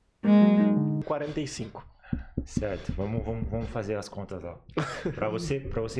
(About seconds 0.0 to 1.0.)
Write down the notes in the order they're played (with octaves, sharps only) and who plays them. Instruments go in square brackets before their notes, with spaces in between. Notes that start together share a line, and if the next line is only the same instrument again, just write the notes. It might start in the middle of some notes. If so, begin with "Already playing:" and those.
[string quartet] G#3 [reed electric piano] A#3
[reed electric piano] F#3
D#4
D3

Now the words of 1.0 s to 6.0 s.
45. Certo, vamos, vamos, vamos fazer as contas lá. para você, você